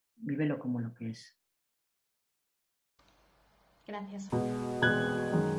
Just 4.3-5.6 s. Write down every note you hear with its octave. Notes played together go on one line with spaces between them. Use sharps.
B2 G#3
B2 G#3 F#6 G#6
F#2 D#3 G#3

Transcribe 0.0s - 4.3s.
vívelo como lo que es. Gracias,